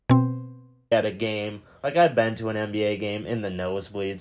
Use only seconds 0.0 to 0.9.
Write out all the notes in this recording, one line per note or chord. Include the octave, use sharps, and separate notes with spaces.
B2 C4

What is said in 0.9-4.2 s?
at a game. Like I've been to an NBA game in the nosebleed,